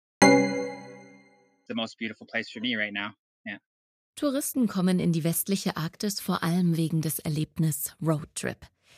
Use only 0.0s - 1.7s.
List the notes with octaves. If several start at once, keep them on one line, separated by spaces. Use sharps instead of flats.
C3 G3 C#4 B4 C7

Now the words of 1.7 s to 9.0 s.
Touristen kommen in die westliche Arktis vor allem wegen des Erlebnis Roadtrip.